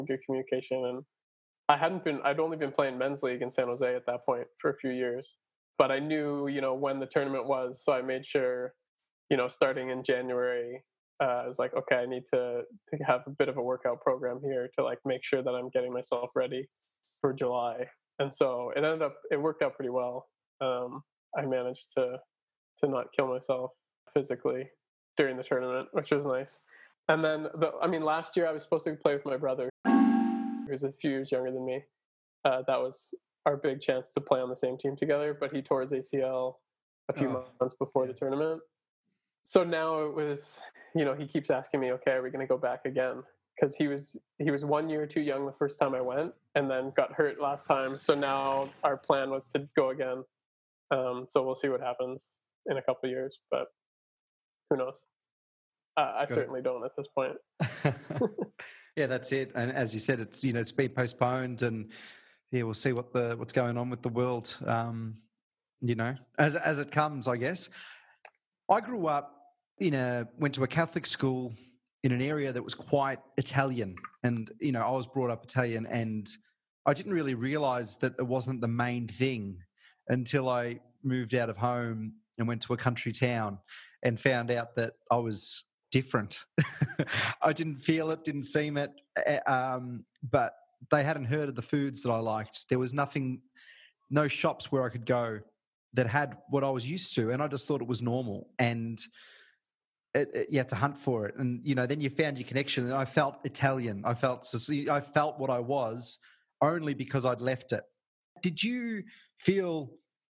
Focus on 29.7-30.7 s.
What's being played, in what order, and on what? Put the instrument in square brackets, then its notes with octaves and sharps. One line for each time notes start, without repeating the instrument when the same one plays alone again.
[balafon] G#3 A#3 C4 C#4 E4 G5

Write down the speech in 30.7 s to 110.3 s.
who's a few years younger than me, uh, that was our big chance to play on the same team together. But he tore his ACL a few oh. months before the tournament. So now it was, you know, he keeps asking me, okay, are we going to go back again? Because he was he was one year too young the first time I went, and then got hurt last time. So now our plan was to go again. Um, so we'll see what happens in a couple years, but who knows? Uh, I Got certainly it. don't at this point. yeah, that's it. And as you said, it's you know it's been postponed, and yeah, we'll see what the what's going on with the world. Um, you know, as as it comes, I guess. I grew up in a went to a Catholic school in an area that was quite Italian, and you know, I was brought up Italian, and I didn't really realize that it wasn't the main thing until I moved out of home and went to a country town and found out that I was different. I didn't feel it, didn't seem it, eh, um, but they hadn't heard of the foods that I liked. There was nothing, no shops where I could go that had what I was used to, and I just thought it was normal. And it, it, you had to hunt for it, and you know, then you found your connection. And I felt Italian. I felt I felt what I was only because I'd left it. Did you feel,